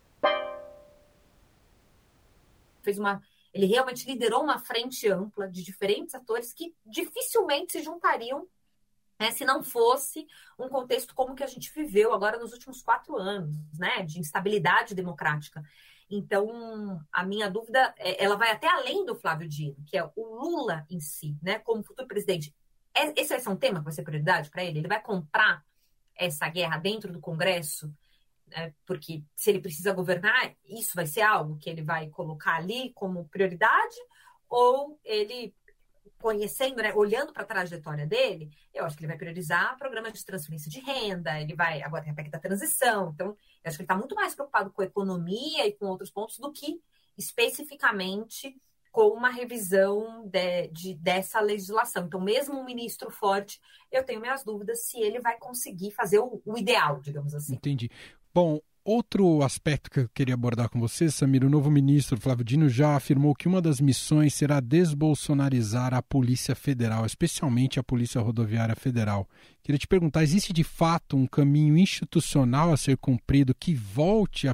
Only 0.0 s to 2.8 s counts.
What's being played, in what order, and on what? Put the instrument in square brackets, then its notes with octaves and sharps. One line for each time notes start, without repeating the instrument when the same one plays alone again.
[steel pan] C5 D5 D#5 G5 C6